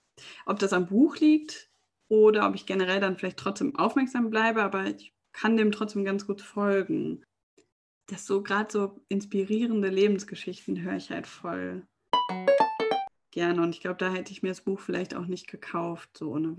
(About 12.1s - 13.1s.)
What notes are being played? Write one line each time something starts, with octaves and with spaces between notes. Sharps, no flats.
B5
F#3
C#5
A5
A4
G5